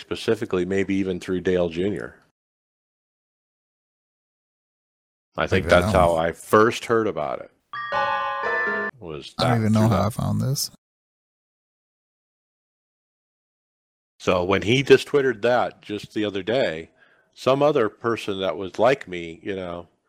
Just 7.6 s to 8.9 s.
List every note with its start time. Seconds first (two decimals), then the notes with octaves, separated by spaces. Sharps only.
7.73 D6 G#6 A#6
7.92 C#5 G#5 A5 C6 D6 F#6
8.43 A#4 B4 E5 A6
8.67 G#3 F6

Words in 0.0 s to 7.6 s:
specifically maybe even through Dale Jr. I think even that's know. how I first heard about it.